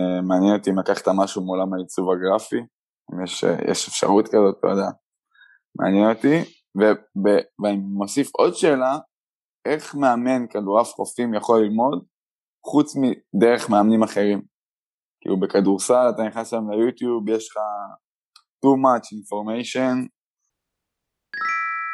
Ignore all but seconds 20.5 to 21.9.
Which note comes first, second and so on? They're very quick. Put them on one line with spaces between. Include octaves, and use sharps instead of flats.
G#6 A#6 E6 B6 D7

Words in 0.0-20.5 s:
מעניין אותי אם לקחת משהו מעולם העיצוב הגרפי, אם יש, יש אפשרות כזאת, אתה יודע, מעניין אותי. ואני מוסיף עוד שאלה, איך מאמן כדורעף חופים יכול ללמוד חוץ מדרך מאמנים אחרים? כאילו בכדורסל אתה נכנס היום ליוטיוב, יש לך too much information,